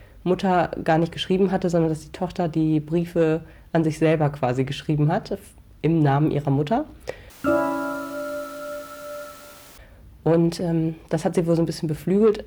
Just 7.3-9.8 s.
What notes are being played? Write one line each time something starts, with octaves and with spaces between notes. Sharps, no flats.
C#4 E4 D5 E6 F6